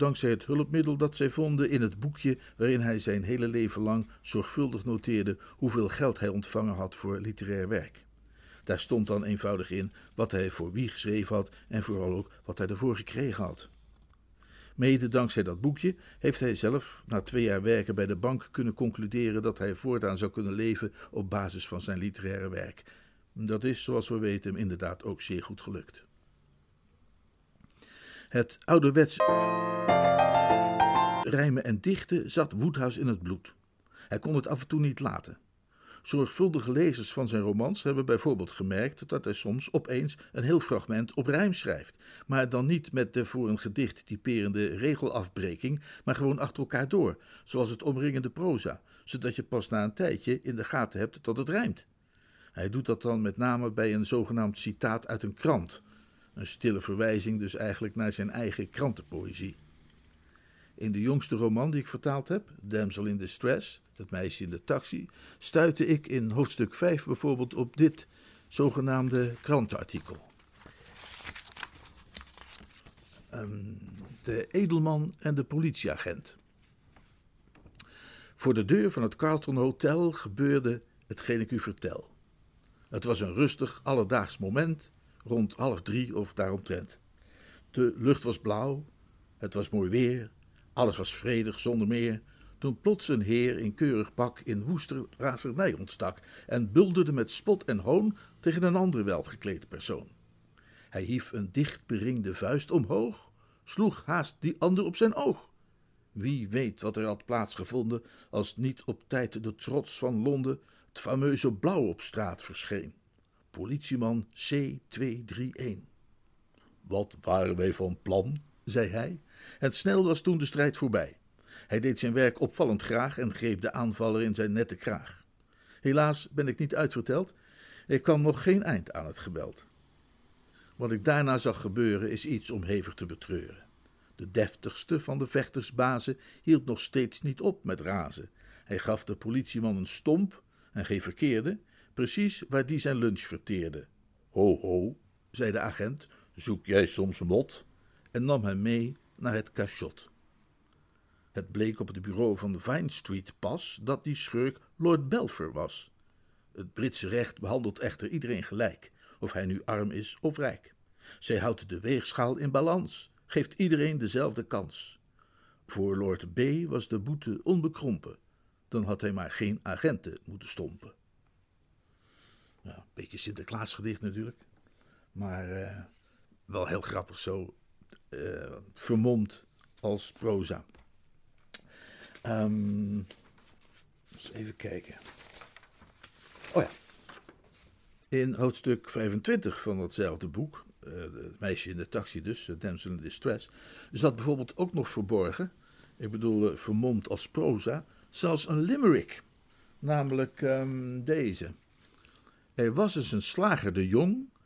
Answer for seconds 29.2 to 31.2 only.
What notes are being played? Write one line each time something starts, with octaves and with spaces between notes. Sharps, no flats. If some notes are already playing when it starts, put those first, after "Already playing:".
Already playing: C5 D#5
A2 F3
F2 C3 F3 D5 F5
D5 F5
D#5 G5
F5 A5
A2 F3 F5 A5
G5 A#5
A5 C6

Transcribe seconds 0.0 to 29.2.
dankzij het hulpmiddel dat zij vonden in het boekje waarin hij zijn hele leven lang zorgvuldig noteerde hoeveel geld hij ontvangen had voor literair werk. Daar stond dan eenvoudig in wat hij voor wie geschreven had en vooral ook wat hij ervoor gekregen had. Mede dankzij dat boekje heeft hij zelf na twee jaar werken bij de bank kunnen concluderen dat hij voortaan zou kunnen leven op basis van zijn literaire werk. Dat is, zoals we weten, hem inderdaad ook zeer goed gelukt. Het ouderwets